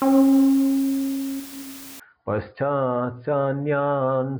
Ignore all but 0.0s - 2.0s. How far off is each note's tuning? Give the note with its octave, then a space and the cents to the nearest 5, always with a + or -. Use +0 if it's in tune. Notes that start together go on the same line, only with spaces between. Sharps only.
C#4 -35